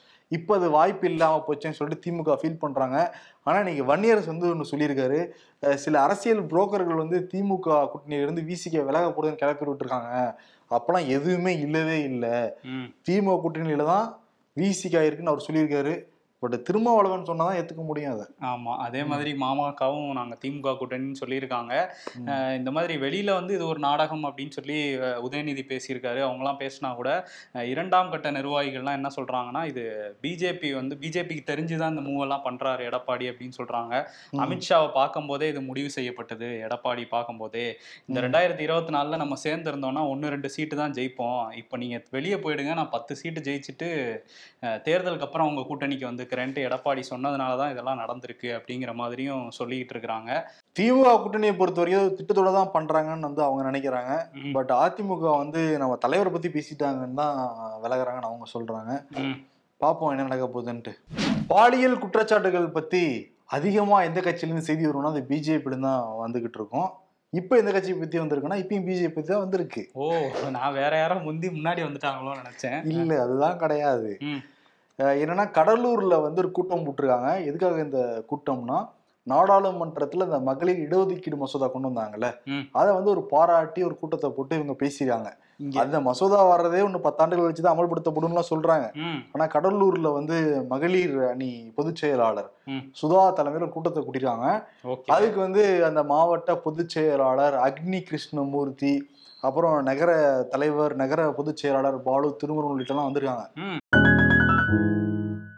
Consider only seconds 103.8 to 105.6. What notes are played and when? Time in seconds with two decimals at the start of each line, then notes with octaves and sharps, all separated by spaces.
103.93 E2 B2 G#3 C#4 F#6
104.05 G#6
104.19 G#6
104.30 G#6
104.40 F#6
104.49 E6
104.58 F#6
104.68 G#2 E3 G#3